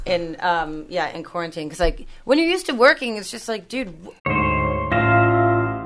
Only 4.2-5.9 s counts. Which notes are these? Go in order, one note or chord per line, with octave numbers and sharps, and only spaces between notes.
D2 G#2 C5 C#5
A1 F4 E5 F5 A#6